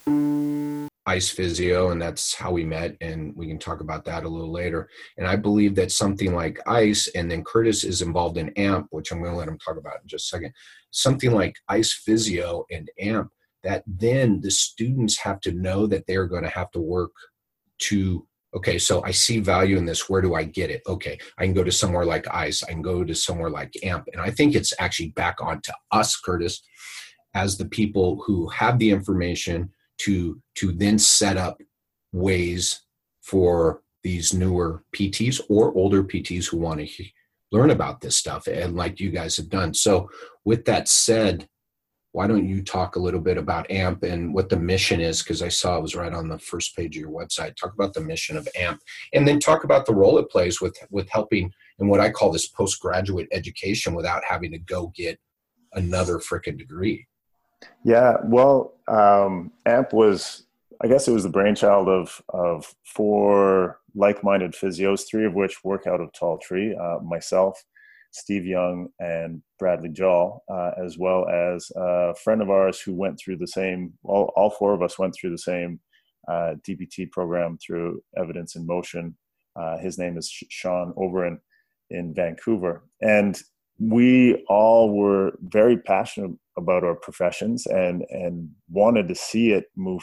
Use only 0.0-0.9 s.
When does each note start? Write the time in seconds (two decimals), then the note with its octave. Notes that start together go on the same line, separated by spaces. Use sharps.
0.07 D3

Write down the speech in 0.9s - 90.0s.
Ice Physio, and that's how we met, and we can talk about that a little later. And I believe that something like Ice, and then Curtis is involved in AMP, which I'm going to let him talk about in just a second. Something like Ice Physio and AMP, that then the students have to know that they're going to have to work to okay so i see value in this where do i get it okay i can go to somewhere like ice i can go to somewhere like amp and i think it's actually back on to us curtis as the people who have the information to to then set up ways for these newer PTs or older PTs who want to learn about this stuff and like you guys have done. So with that said, why don't you talk a little bit about AMP and what the mission is? Because I saw it was right on the first page of your website. Talk about the mission of AMP, and then talk about the role it plays with with helping in what I call this postgraduate education without having to go get another freaking degree. Yeah, well, um, AMP was, I guess, it was the brainchild of of four like-minded physios, three of which work out of Tall Tree. Uh, myself, Steve Young and Bradley Jawl, uh, as well as a friend of ours who went through the same, all, all four of us went through the same uh, DPT program through Evidence in Motion. Uh, his name is Sean Overin in Vancouver. And we all were very passionate about our professions and, and wanted to see it move